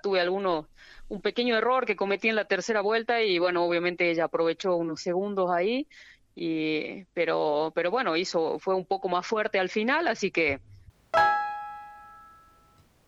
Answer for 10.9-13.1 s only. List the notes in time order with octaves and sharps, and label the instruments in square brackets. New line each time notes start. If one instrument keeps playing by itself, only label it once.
[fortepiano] E5 G#5